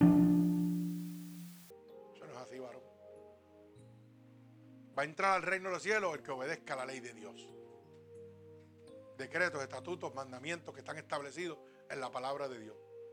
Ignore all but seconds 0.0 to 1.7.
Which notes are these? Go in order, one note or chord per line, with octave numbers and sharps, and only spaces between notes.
F3 D4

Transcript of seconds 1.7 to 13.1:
Eso no es así, varón. Va a entrar al reino de los cielos el que obedezca la ley de Dios. Decretos, estatutos, mandamientos que están establecidos en la palabra de Dios.